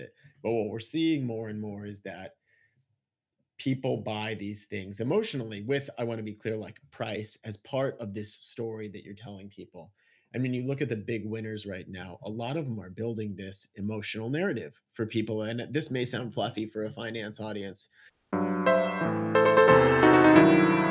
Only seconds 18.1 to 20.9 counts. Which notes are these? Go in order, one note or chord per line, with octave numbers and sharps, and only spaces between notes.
G2 F#3
C5 E5
A2 E3
A4 C5
A4 C5
A4 C5
E2 C3 E3 A4 C5
D#4 F#4
D#4 F#4
D#4
G2 D#3 F#3 E4